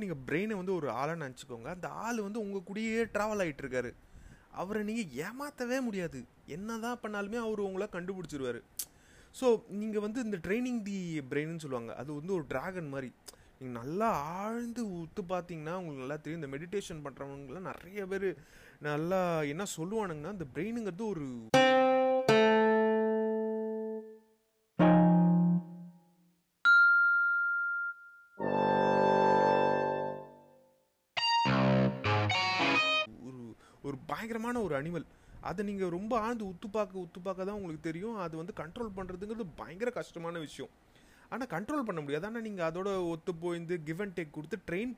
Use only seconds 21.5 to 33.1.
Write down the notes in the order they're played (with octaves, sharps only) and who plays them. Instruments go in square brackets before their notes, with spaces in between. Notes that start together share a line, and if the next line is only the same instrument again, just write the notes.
[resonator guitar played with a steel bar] C4
A3
[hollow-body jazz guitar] F3 D#4 C#5 D#5 G5 G#5
[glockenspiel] F6
[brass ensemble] G1 G3 C5 A5
[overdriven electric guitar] A#5
C2
G#2
F#5 A#5
C#3 E3
D#5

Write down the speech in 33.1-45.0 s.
ஒரு ஒரு பயங்கரமான ஒரு அனிமல். அதை நீங்கள் ரொம்ப ஆழ்ந்து உத்து பார்க்க உத்து பார்க்க தான் உங்களுக்கு தெரியும். அது வந்து கண்ட்ரோல் பண்ணுறதுங்கிறது பயங்கர கஷ்டமான விஷயம். ஆனால் கண்ட்ரோல் பண்ண முடியாது. ஆனால் நீங்கள் அதோட ஒத்து போய்ந்து கிவ் அண்ட் டேக் கொடுத்து ட்ரெயின்